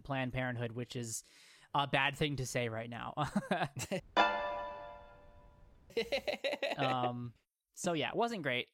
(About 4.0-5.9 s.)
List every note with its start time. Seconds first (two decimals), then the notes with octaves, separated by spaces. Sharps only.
4.17 B4 D5 F5 G#5 A5